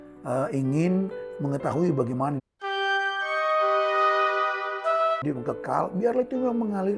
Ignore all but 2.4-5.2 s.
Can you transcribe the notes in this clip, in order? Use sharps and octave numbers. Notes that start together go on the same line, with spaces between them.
G4 G6
D#5 C#6
G4 B4
E5